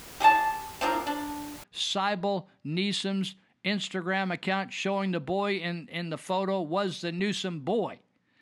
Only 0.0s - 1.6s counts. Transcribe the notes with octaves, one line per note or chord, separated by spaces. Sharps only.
G4 G#4 F#5 A5
C4 D4 F4 A#4
D4